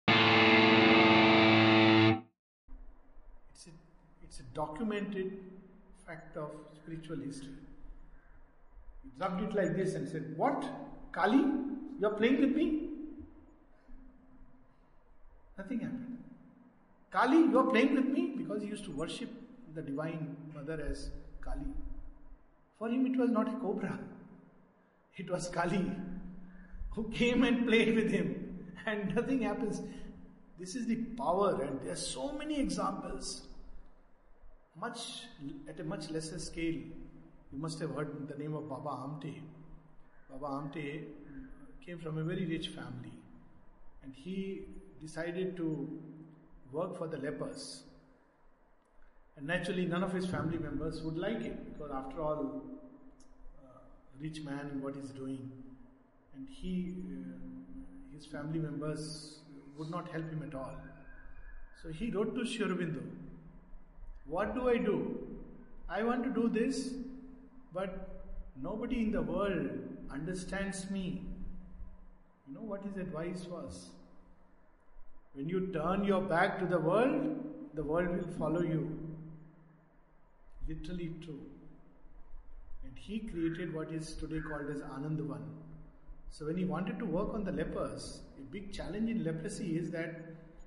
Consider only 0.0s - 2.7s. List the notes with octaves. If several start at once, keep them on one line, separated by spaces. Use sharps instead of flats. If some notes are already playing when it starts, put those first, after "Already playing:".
A2 F4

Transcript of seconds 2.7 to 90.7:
It's a, it's a documented fact of spiritual history. He rubbed it like this and said, What? Kali? You're playing with me? Nothing happened. Kali, you're playing with me? Because he used to worship the Divine Mother as Kali. For him, it was not a cobra, it was Kali who came and played with him, and nothing happens. This is the power, and there are so many examples. Much at a much lesser scale. You must have heard the name of Baba Amte. Baba Amte came from a very rich family, and he decided to work for the lepers. And naturally, none of his family members would like it because, after all, uh, rich man and what he's doing, and he, uh, his family members would not help him at all. So he wrote to Sri Aurobindo, What do I do? I want to do this, but nobody in the world understands me. You know what his advice was? When you turn your back to the world, the world will follow you literally true. And he created what is today called as Anandwan. So when he wanted to work on the lepers, a big challenge in leprosy is that